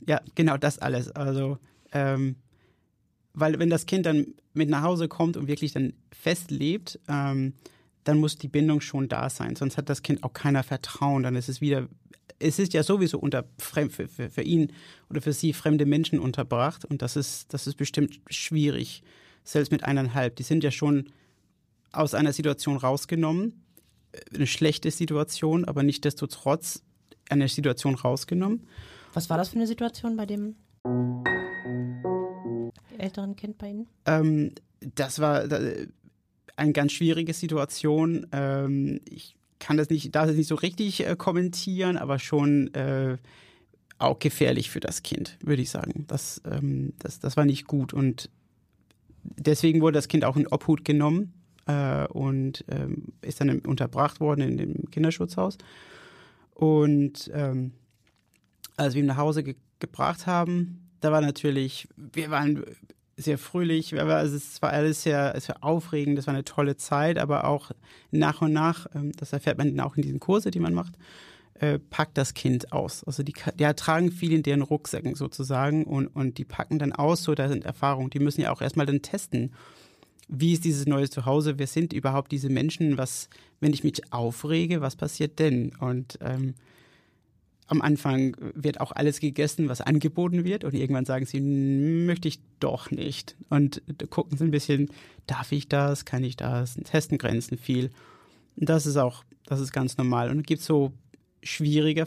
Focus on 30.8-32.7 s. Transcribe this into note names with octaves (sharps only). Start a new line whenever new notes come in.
B2
F#3 A#6
B2
F#3
A#2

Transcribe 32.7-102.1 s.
älteren Kind bei Ihnen? Ähm, das war eine ganz schwierige Situation. Ähm, ich kann das nicht, darf das nicht so richtig äh, kommentieren, aber schon äh, auch gefährlich für das Kind, würde ich sagen. Das, ähm, das, das war nicht gut und deswegen wurde das Kind auch in Obhut genommen äh, und ähm, ist dann unterbracht worden in dem Kinderschutzhaus. Und ähm, als wir ihn nach Hause ge gebracht haben, da war natürlich, wir waren sehr fröhlich, also es war alles sehr, sehr aufregend, das war eine tolle Zeit, aber auch nach und nach, ähm, das erfährt man auch in diesen Kurse, die man macht, äh, packt das Kind aus. Also die, die tragen viel in deren Rucksäcken sozusagen und, und die packen dann aus, so da sind Erfahrungen. Die müssen ja auch erstmal dann testen, wie ist dieses neue Zuhause, wer sind überhaupt diese Menschen, was, wenn ich mich aufrege, was passiert denn? Und ähm, am Anfang wird auch alles gegessen, was angeboten wird und irgendwann sagen sie, möchte ich doch nicht. Und gucken sie ein bisschen, darf ich das, kann ich das, testen Grenzen viel. Und das ist auch, das ist ganz normal. Und es gibt so schwierige